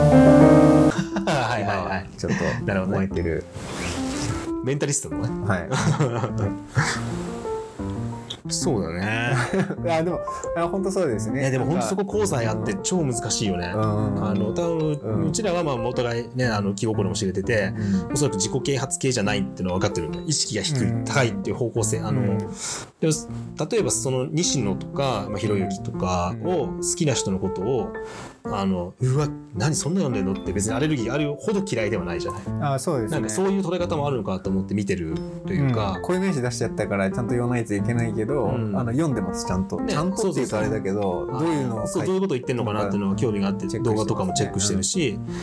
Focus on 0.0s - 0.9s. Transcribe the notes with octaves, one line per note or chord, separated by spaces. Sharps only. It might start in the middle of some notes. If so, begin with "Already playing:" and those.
Already playing: D#2 D3 D4
C4
D4
D#3 D#4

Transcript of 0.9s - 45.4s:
はいはいはい。今ちょっと燃えてる。メンタリストのね。はいそうだね。いやでもいや本当そうですね。いやでも本当そここ交際あって超難しいよね、うん。あの多分、ううんちらはまあお互いねあの気心も知れてて、うん。おそらく自己啓発系じゃないっていうのは分かってる意識が低い、うん高いっていう方向性あの、うん。でも例えばその西野とか、まあ、ひろゆきとかを好きな人のことをあのうわ何そんな読んでんの？って別にアレルギーあるほど嫌いではないじゃない、あそうですね。なんかそういう捉え方もあるのかと思って見てるというか、ん。こういう名詞出しちゃったからちゃんと言わないといけないけど、うん。あの読んでますちゃんと、ねちゃんとっていうとあれだけどどういうのをそうどういうこと言ってんのかなっていうのは興味があって動画とかもチェックしてるし、